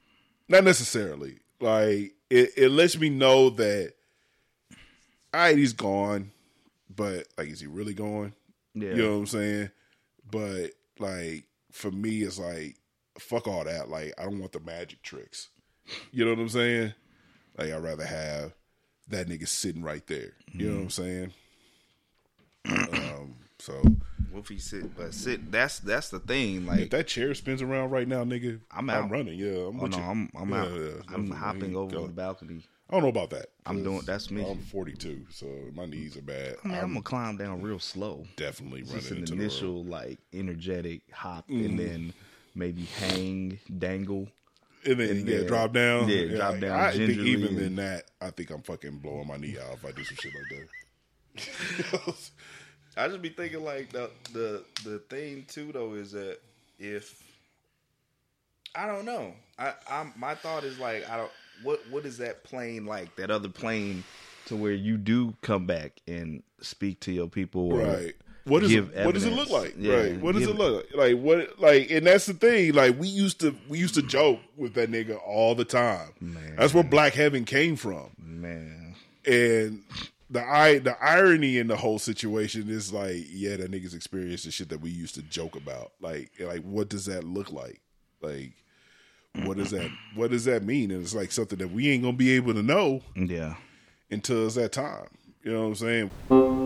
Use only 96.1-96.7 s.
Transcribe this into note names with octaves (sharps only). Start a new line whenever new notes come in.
C3